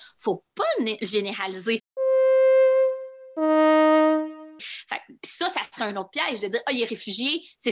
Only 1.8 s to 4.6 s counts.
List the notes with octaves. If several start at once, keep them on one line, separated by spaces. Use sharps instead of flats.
C5
D#4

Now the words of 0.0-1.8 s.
Faut pas généraliser.